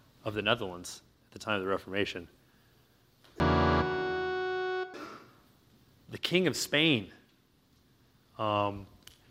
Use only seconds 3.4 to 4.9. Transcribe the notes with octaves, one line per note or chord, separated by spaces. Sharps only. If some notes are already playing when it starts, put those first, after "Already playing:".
Already playing: E2 C#3 E3 A#3 D4 F#4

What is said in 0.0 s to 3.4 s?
of the Netherlands at the time of the Reformation?